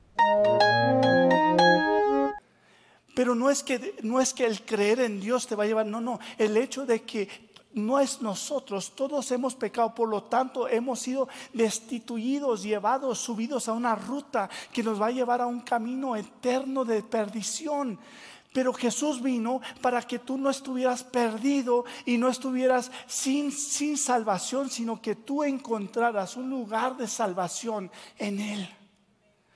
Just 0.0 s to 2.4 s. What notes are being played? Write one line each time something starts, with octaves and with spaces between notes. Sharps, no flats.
G#3 A#5
A#2
A#5
A#2 G#5
C4
F3 G#5
D#4
A#5
F3
G#5
D#4
G#4
C#4